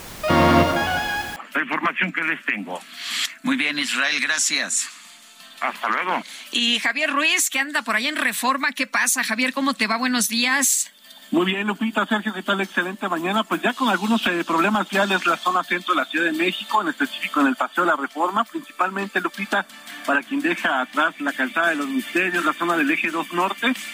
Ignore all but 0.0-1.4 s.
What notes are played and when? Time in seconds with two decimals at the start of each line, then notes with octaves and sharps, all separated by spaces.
0.23 D#5
0.28 F2 D#3 A#3 C#4 F5
0.76 G#5
0.87 F#5
0.97 G#5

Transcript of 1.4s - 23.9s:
la información que les tengo. Muy bien, Israel, gracias. Hasta luego. Y Javier Ruiz, que anda por ahí en Reforma, ¿qué pasa? Javier, ¿cómo te va? Buenos días. Muy bien, Lupita, Sergio, ¿qué tal? Excelente mañana. Pues ya con algunos eh, problemas viales la zona centro de la Ciudad de México, en específico en el Paseo de la Reforma, principalmente, Lupita, para quien deja atrás la calzada de los misterios, la zona del eje 2 norte,